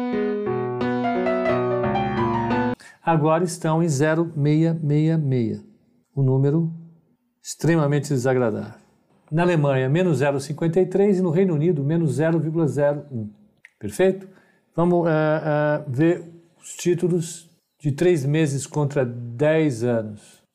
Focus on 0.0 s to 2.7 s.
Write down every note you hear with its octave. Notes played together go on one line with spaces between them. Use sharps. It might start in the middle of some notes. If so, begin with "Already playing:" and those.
Already playing: B3
G#3
B2
B3
F5
F#3
E5
E5
B2 D#5
D5
C#2
G5
A#2 B5
A#5
B3 A5